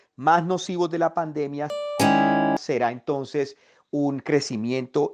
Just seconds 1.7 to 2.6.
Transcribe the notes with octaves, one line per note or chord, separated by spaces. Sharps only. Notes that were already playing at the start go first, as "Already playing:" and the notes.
Already playing: D5
D#3 G#3 C#4 E4